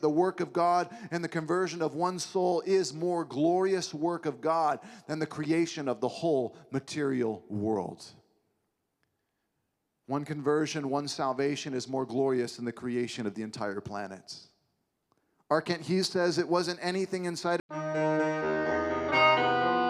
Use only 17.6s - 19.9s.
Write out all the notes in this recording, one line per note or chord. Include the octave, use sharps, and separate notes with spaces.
D#3 D#4
D#3
D#3
D#2
E2
C3
D4
C3 D#4
E2 B3
F3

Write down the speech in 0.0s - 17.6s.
the work of God and the conversion of one soul is more glorious work of God than the creation of the whole material world. One conversion, one salvation is more glorious than the creation of the entire planet. R. Kent Hughes says it wasn't anything inside